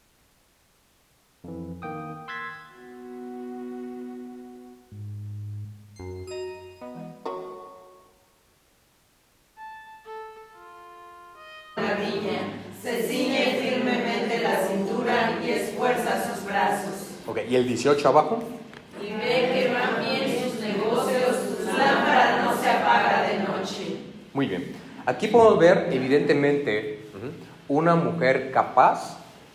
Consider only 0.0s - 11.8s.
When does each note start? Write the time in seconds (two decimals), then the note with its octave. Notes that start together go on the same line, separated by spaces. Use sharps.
1.44 F2 E3
1.82 D#3 A#3 G5 D#6
2.28 C6 E6 F#6 G#6 A6 B6
2.73 B3 F#4
4.92 G#2
5.96 F#2 C7
6.27 F#4 D#5 A#5 D#7
6.81 B3 D#5
6.95 E3 G#3 D#5
7.25 F#3 F#4 C#5
9.57 A5
10.05 A4
10.54 F4
11.37 D#5